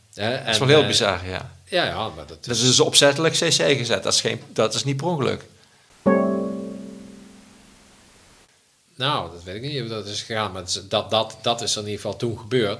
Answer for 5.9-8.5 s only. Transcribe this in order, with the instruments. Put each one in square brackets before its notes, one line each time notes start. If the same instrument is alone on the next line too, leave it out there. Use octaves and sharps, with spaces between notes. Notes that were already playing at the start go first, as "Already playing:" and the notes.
[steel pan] G3 A3 C4 C#5